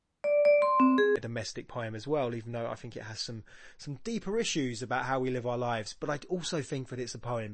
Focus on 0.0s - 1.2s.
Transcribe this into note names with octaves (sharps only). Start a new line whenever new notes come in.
D5
D5
C6
C4
G#4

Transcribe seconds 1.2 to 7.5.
a domestic poem as well, even though I think it has some some deeper issues about how we live our lives. But I also think that it's a poem.